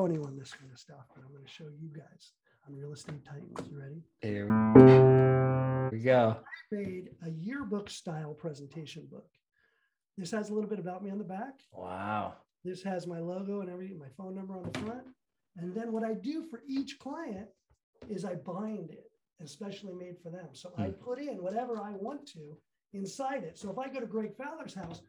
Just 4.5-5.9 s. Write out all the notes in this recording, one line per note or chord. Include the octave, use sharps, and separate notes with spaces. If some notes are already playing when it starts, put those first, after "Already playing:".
Already playing: A2
C3